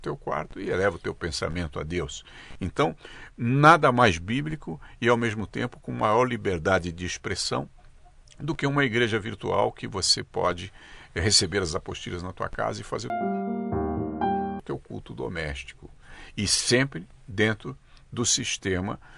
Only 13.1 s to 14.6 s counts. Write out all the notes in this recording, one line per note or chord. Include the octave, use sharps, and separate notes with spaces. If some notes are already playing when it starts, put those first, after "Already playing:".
Already playing: F5
G3
A#3
D#2
D#2
G3 G5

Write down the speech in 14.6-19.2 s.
teu culto doméstico. E sempre dentro do sistema